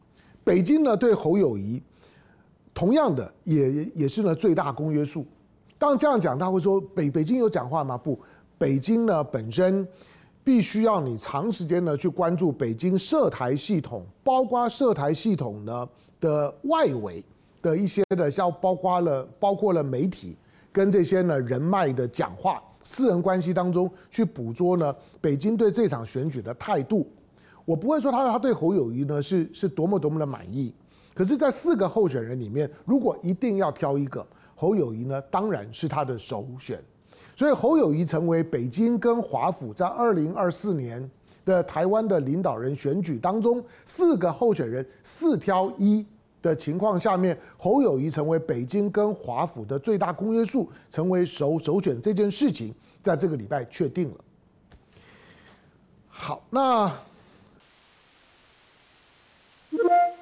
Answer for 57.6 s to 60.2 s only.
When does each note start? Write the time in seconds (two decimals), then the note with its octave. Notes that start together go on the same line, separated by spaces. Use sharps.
59.72 D#4
59.78 A#4
59.84 F4
59.89 F5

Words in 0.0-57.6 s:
北京呢对侯友谊同样的也也是呢最大公约数。当这样讲，他会说北北京有讲话吗？不，北京呢本身必须要你长时间呢去关注北京涉台系统，包括涉台系统呢的外围的一些的，像包括了包括了媒体。跟这些呢人脉的讲话，私人关系当中去捕捉呢北京对这场选举的态度，我不会说他他对侯友宜呢是是多么多么的满意，可是，在四个候选人里面，如果一定要挑一个，侯友宜呢当然是他的首选，所以侯友宜成为北京跟华府在二零二四年的台湾的领导人选举当中四个候选人四挑一。的情况下面，侯友宜成为北京跟华府的最大公约数，成为首首选这件事情，在这个礼拜确定了。好，那